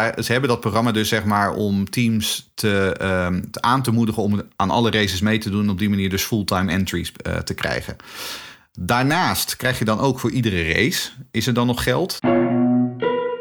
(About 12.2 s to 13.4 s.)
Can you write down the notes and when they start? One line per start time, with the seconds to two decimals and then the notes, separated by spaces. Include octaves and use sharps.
12.24 B2 F4 A4 C#5
12.50 B2
13.02 A#4 B4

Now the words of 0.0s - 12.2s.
ze hebben dat programma dus zeg maar om teams te, te aan te moedigen om aan alle races mee te doen. Op die manier dus fulltime entries eh, te krijgen. Daarnaast krijg je dan ook voor iedere race, is er dan nog geld?